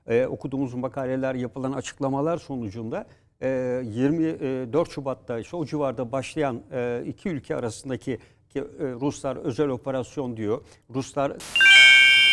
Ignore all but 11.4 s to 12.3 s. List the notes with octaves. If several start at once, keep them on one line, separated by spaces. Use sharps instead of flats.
G6 C#7 D7 F7 G7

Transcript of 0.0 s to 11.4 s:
okuduğumuz makaleler, yapılan açıklamalar sonucunda e, 24 Şubat'ta işte o civarda başlayan iki ülke arasındaki ki Ruslar özel operasyon diyor. Ruslar